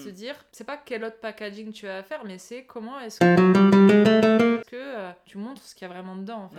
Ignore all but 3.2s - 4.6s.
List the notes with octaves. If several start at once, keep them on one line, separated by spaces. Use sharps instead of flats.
F3
F#3
G3
G3
G#3
A3
A3
A#3